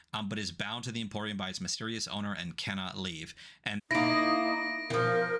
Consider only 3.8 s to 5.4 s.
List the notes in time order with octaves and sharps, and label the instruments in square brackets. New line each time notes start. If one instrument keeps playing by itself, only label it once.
[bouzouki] A#3 E4 [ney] D#4 [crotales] A#6 D7
[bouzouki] E3 F3 [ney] A#4